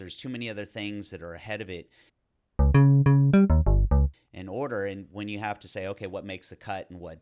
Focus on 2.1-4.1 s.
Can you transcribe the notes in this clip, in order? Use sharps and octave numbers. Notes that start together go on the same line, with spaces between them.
C#2
C#3
C#3
G3
D#2
G1
C#2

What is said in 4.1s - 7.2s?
in order, and when you have to say, okay, what makes the cut and what